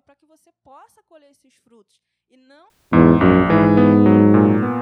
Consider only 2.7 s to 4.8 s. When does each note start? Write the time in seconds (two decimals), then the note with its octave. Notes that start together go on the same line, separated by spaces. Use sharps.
2.93 E2 G#2
3.21 A#1 F#2
3.50 G#2 E3
3.77 B3
4.06 F#3
4.34 A#2
4.62 B3